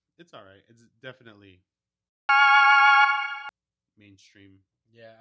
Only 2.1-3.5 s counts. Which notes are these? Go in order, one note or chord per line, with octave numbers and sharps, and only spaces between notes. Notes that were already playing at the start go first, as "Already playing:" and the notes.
G#5 C#6 F6